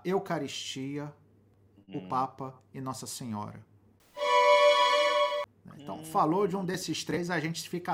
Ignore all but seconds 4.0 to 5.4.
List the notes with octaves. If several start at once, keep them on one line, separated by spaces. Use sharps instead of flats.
B4 D5 B5 C#6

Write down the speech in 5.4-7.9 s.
Então, hum. falou de um desses três, a gente fica